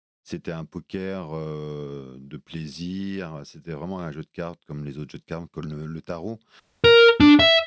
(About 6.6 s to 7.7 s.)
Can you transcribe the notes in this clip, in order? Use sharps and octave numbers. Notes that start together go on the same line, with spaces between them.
A#4
D4
E5